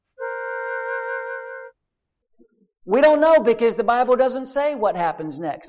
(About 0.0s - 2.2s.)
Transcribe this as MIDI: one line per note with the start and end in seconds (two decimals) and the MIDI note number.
0.18 1.66 70
0.18 1.66 72
0.18 1.66 90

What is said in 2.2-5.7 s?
We don't know because the Bible doesn't say what happens next.